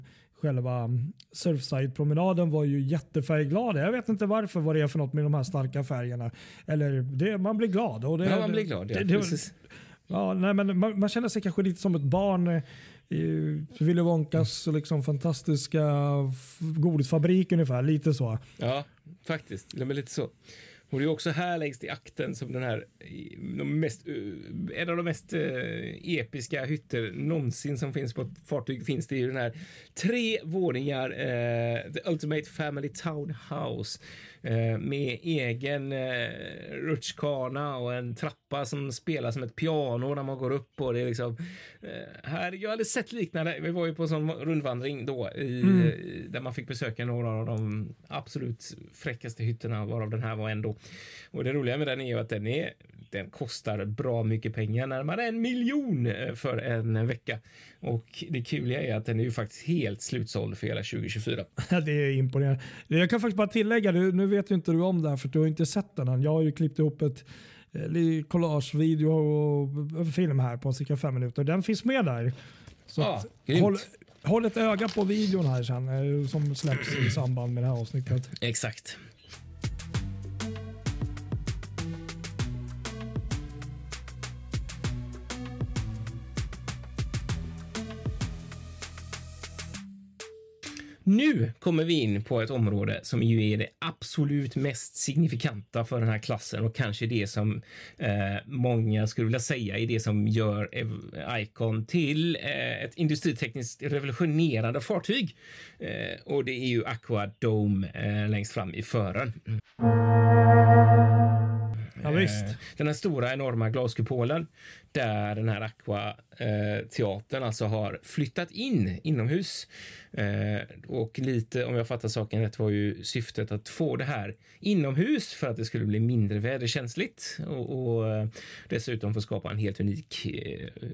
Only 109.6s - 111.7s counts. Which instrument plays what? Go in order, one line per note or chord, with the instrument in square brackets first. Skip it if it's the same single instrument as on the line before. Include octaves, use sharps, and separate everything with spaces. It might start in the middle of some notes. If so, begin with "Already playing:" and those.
[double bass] A2 [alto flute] A#3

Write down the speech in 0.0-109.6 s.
själva Surfside-promenaden var ju jättefärgglada. Jag vet inte varför vad det är för något med de här starka färgerna. Eller det, man blir glad. Och det, ja, man blir glad. Ja, det, precis. Ja, nej, men man, man, känner sig kanske lite som ett barn eh, Willy Wonkas liksom fantastiska godisfabrik ungefär. Lite så. Ja, faktiskt. Det lite så. Och det är också här längst i akten som den här, de mest, eh, en av de mest eh, episka hytter någonsin som finns på ett fartyg finns det ju den här tre våningar, eh, The Ultimate Family Townhouse med egen eh, rutschkana och en trappa som spelar som ett piano när man går upp och det är liksom eh, här. Jag hade sett liknande. Vi var ju på en sån rundvandring då i, mm. där man fick besöka några av de absolut fräckaste hytterna varav den här var ändå. Och det roliga med den är ju att den är den kostar bra mycket pengar, närmare en miljon eh, för en vecka. Och det kuliga är att den är ju faktiskt helt slutsåld för hela 2024. det är imponerande. Jag kan faktiskt bara tillägga, nu vet ju inte du om det här för du har inte sett den än. Jag har ju klippt ihop ett eh, collage-video och film här på cirka fem minuter. Den finns med där. Så ah, håll, håll ett öga på videon här sen eh, som släpps i samband med det här avsnittet. Exakt. Nu kommer vi in på ett område som ju är det absolut mest signifikanta för den här klassen och kanske det som eh, många skulle vilja säga är det som gör Icon till eh, ett industritekniskt revolutionerande fartyg. Eh, och det är ju Aqua Dome eh, längst fram i fören.